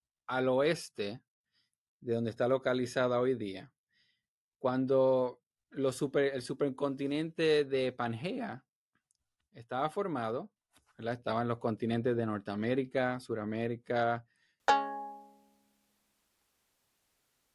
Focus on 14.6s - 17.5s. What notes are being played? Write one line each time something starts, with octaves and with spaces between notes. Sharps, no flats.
G#3 C#4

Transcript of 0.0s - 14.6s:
al oeste de donde está localizada hoy día, cuando el supercontinente de Pangea estaba formado, estaban los continentes de Norteamérica, Suramérica,